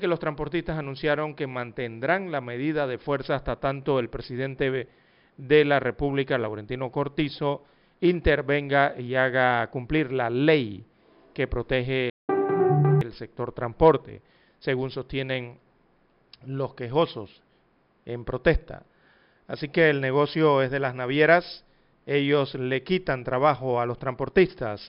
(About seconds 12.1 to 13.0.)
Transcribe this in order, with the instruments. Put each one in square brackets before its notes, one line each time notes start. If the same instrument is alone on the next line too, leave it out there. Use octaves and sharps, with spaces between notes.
[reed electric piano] D4 G4
F3 G4
F#4
D3
G4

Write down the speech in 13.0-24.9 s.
el sector transporte, según sostienen los quejosos en protesta. Así que el negocio es de las navieras, ellos le quitan trabajo a los transportistas,